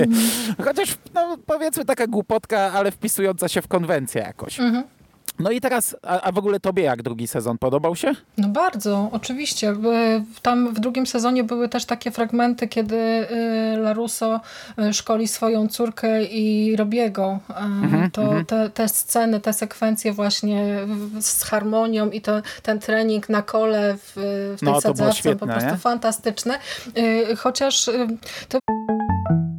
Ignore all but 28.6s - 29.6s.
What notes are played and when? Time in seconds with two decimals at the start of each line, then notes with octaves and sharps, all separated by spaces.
28.68 A3 A5
28.89 A3 G#5
29.00 G#5
29.09 F#2 A5
29.26 E5
29.29 E3 F#5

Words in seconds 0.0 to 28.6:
mhm. Chociaż no, powiedzmy taka głupotka, ale wpisująca się w konwencję jakoś. Mhm. No i teraz, a, a, w ogóle tobie jak drugi sezon podobał się? No bardzo, oczywiście. Tam w drugim sezonie były też takie fragmenty, kiedy y, Laruso y, szkoli swoją córkę i Robiego. Mhm, to mhm. te, te, sceny, te sekwencje właśnie z harmonią i to, ten trening na kole w, w tej no, sadzawce po prostu nie? fantastyczne. Y, chociaż ty